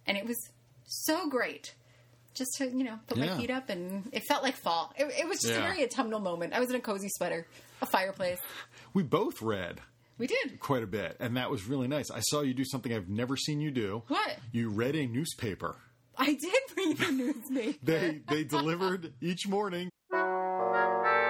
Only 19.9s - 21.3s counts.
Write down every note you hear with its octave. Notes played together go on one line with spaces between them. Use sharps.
F#3 E4 F#4
A#2
G#4 A#4
A#2 G4 A4